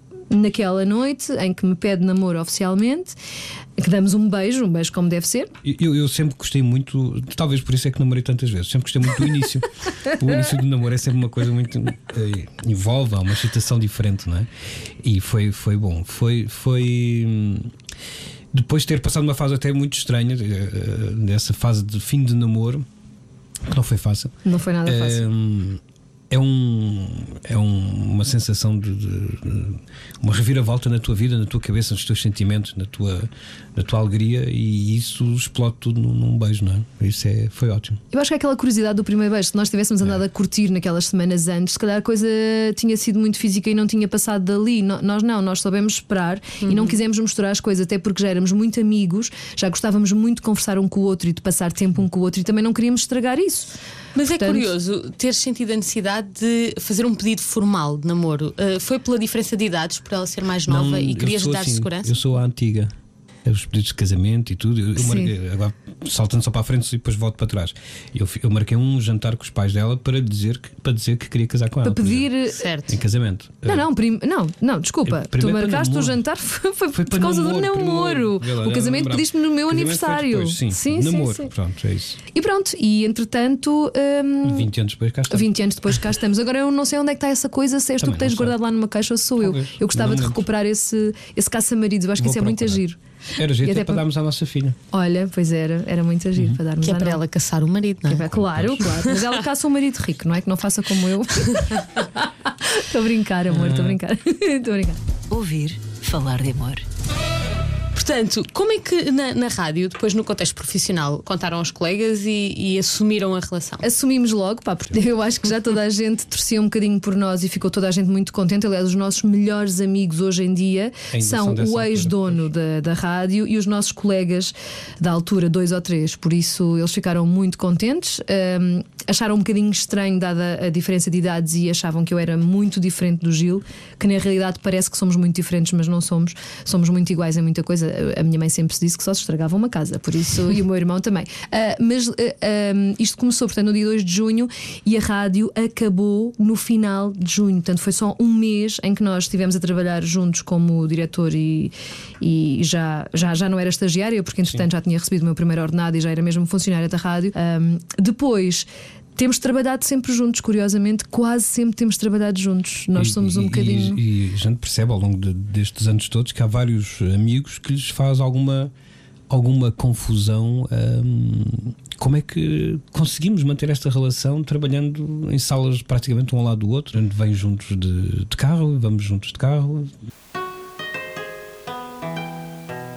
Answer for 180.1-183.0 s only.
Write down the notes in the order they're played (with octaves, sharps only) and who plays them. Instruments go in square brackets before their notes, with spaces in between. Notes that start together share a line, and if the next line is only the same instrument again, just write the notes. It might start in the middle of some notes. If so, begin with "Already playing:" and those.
[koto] F#4
D#5
C5
G#4
B3
E3
G5
B2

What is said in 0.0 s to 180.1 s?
naquela noite em que me pede namoro oficialmente, que damos um beijo, um beijo como deve ser. Eu, eu sempre gostei muito, talvez por isso é que namorei tantas vezes, sempre gostei muito do início. o início do namoro é sempre uma coisa muito. eh, envolve, há uma excitação diferente, não é? E foi, foi bom. Foi. foi hum, depois de ter passado uma fase até muito estranha, eh, eh, dessa fase de fim de namoro, que não foi fácil. Não foi nada fácil. Hum, é, um, é um- uma sensação de, de- de- uma reviravolta na tua vida, na tua cabeça, nos teus sentimentos, na tua, na tua alegria e isso explode tudo num, num beijo, não é? Isso é, foi ótimo. Eu acho que é aquela curiosidade do primeiro beijo, se nós tivéssemos andado a curtir naquelas semanas antes, se calhar a coisa tinha sido muito física e não tinha passado dali. No- Nós não, nós soubemos esperar e não quisemos misturar as coisas, até porque já éramos muito amigos, já gostávamos muito de conversar um com o outro e de passar tempo um com o outro e também não queríamos estragar isso. Mas é Portanto- curioso ter sentido a necessidade de fazer um pedido formal de namoro. Uh, foi pela diferença de idades, por ela ser mais nova Não, e querias dar assim, segurança? Eu sou a antiga. É Os pedidos de casamento e tudo. Eu, eu Sim. marquei, agora saltando só para a frente e depois volto para trás. Eu, eu marquei um jantar com os pais dela para dizer que, para dizer que queria casar com ela. Para pedir. Certo. Em casamento. Não, não, prim... não, não, desculpa. Tu marcaste o jantar foi, foi Foi por causa namoro, do namoro. lá, O casamento pediste-me no meu aniversário. depois, sim, sim, sim, namoro. sim. Pronto, é isso. E pronto, e entretanto. hum, 20 anos depois cá está. 20 anos depois cá estamos. Agora eu não sei onde é que está essa coisa, se és tu Também que tens guardado lá numa caixa ou sou eu. Talvez. Eu gostava Não de recuperar esse, esse caça-maridos. Eu acho que Vou isso é muito procurar. Giro. Era jeito até para darmos à nossa filha. Olha, pois era, era muito giro para darmos Que é à para ela caçar o marido, não é? É, Claro, claro. Mas ela caça um marido rico, não é? Que não faça como eu. Estou a brincar, amor, estou a brincar. Estou a brincar. Ouvir falar de amor. Portanto, como é que na, na rádio, depois no contexto profissional, contaram aos colegas e, e assumiram a relação? Assumimos logo, pá, porque eu acho que já toda a gente torcia um bocadinho por nós e ficou toda a gente muito contente. Aliás, os nossos melhores amigos hoje em dia Ainda são o ex-dono da, da rádio e os nossos colegas da altura, dois ou três. Por isso, eles ficaram muito contentes. Hum, acharam um bocadinho estranho, dada a diferença de idades, e achavam que eu era muito diferente do Gil, que na realidade parece que somos muito diferentes, mas não somos. Somos muito iguais em muita coisa. A minha mãe sempre se disse que só se estragava uma casa, por isso, e o meu irmão também. Ah, mas ah, ah, isto começou, portanto, no dia 2 de junho e a rádio acabou no final de junho. Portanto, foi só um mês em que nós estivemos a trabalhar juntos como diretor e, e já, já, já não era estagiária, porque entretanto já tinha recebido o meu primeiro ordenado e já era mesmo funcionária da rádio. Ahm, depois. Temos trabalhado sempre juntos, curiosamente, quase sempre temos trabalhado juntos. Nós E- somos um e- bocadinho. E, e a gente percebe ao longo de- destes anos todos que há vários amigos que lhes faz alguma, alguma confusão. hum, como é que conseguimos manter esta relação trabalhando em salas praticamente um ao lado do outro? Gente vem juntos de, de carro, vamos juntos de carro,